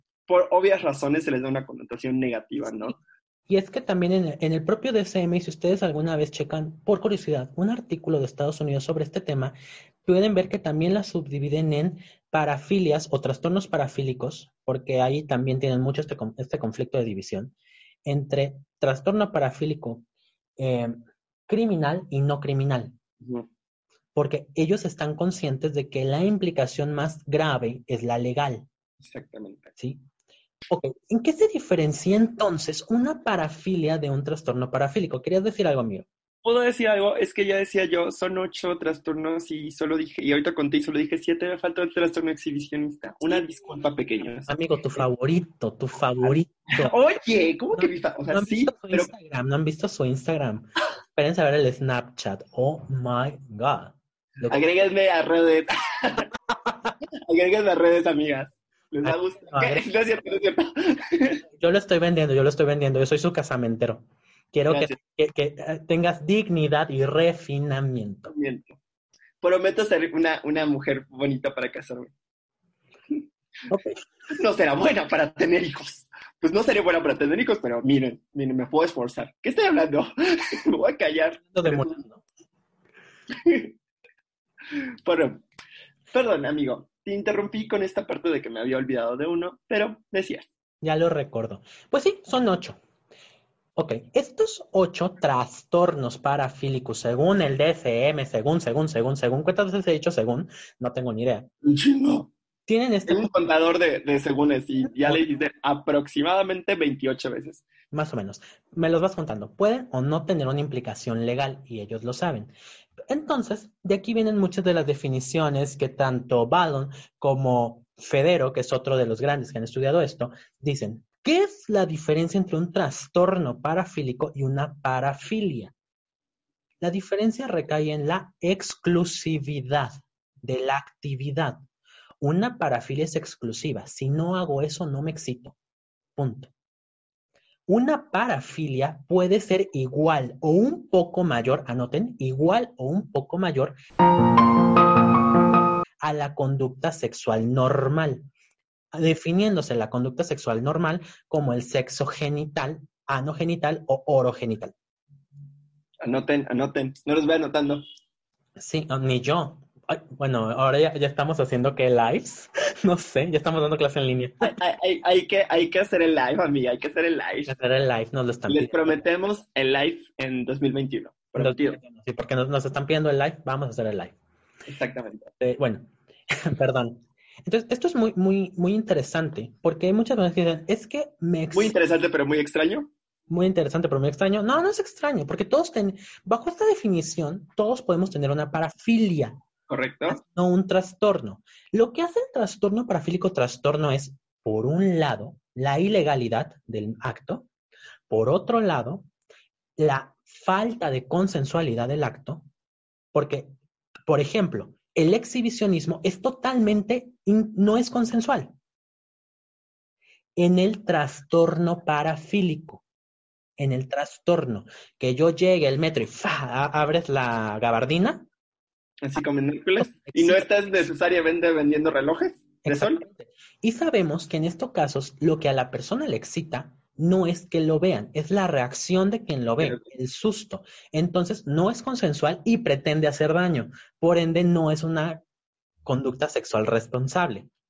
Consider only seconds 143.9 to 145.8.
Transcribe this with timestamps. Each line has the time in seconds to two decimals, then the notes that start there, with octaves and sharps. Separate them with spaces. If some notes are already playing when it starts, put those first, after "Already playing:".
143.99 F3 A#5
144.18 A#2
144.37 A#2 C6
144.57 F3
144.76 F3 D#6
144.95 A#2 D#6
145.14 A#2 C#6
145.34 F3
145.53 F3 D#6